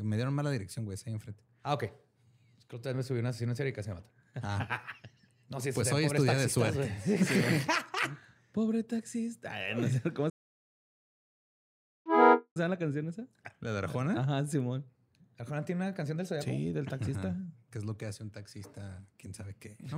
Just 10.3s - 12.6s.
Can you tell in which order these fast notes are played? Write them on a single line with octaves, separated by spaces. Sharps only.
E4 G#4 B3 A#4